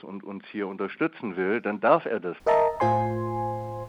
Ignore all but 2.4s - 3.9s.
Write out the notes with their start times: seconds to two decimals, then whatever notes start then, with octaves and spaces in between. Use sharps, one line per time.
2.46 A#4 D#5 E5 A5 A#5
2.80 A2 F4 C5 G#5 C6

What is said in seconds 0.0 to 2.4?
und uns hier unterstützen will, dann darf er das